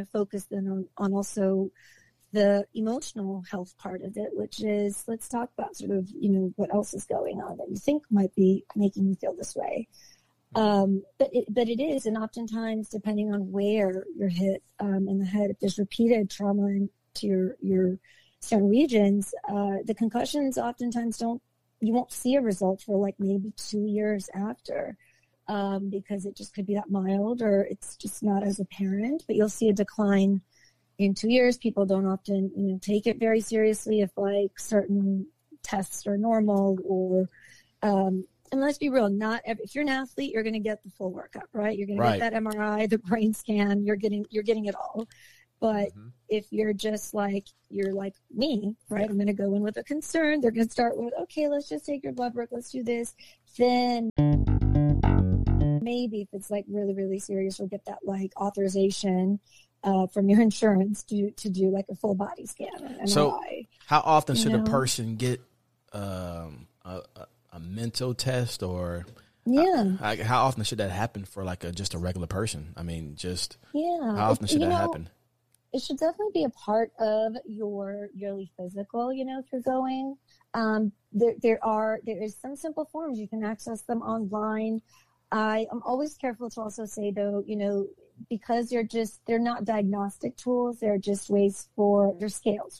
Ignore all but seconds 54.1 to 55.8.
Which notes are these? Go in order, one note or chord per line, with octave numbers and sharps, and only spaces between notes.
D3
G1
G1
G1
D3
F#1
F#1
F#2
F#1
F#1
D3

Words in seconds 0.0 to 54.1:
focus then on, on also the emotional health part of it, which is let's talk about sort of, you know, what else is going on that you think might be making you feel this way. Um, but it, but it is, and oftentimes, depending on where you're hit um, in the head, if there's repeated trauma to your your certain regions, uh, the concussions oftentimes don't you won't see a result for like maybe two years after. Um, because it just could be that mild or it's just not as apparent, but you'll see a decline in two years, people don't often, you know, take it very seriously if like certain tests are normal or, um, and let's be real, not every, if you're an athlete, you're going to get the full workup, right? You're going right. to get that MRI, the brain scan, you're getting, you're getting it all. But mm-hmm. if you're just like, you're like me, right? I'm going to go in with a concern. They're going to start with, okay, let's just take your blood work. Let's do this. Then